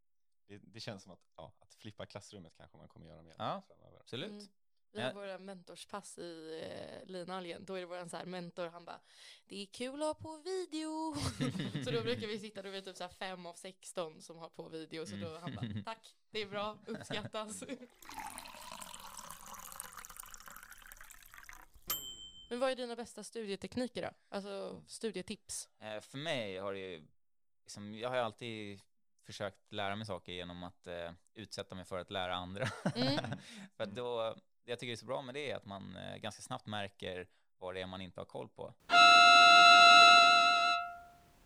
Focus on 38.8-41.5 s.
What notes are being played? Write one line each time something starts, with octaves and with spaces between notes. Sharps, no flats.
F5 E6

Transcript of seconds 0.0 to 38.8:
Det, det känns som att, ja, att flippa klassrummet kanske man kommer göra mer Ja. framöver. Absolut. Vi har våra mentorspass i eh, linalgen. Då är det vår så här mentor, han bara Det är kul att ha på video. så då brukar vi sitta, då är vi typ så här fem av 16 som har på video. Så då han Mm. bara tack, det är bra, uppskattas. Men vad är dina bästa studietekniker då? Alltså studietips. Eh, För mig har det ju, liksom, jag har ju alltid försökt lära mig saker genom att eh, utsätta mig för att lära andra. Mm. för att då, det jag tycker är så bra med det är att man eh, ganska snabbt märker vad det är man inte har koll på.